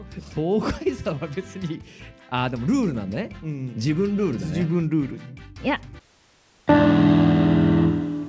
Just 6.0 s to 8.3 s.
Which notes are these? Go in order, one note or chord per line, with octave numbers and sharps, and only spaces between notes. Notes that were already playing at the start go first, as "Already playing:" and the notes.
E2 G#2 D4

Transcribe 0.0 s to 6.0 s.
東海座は別にああでもルールなんだねうん自分ルールだね自分ルールいや、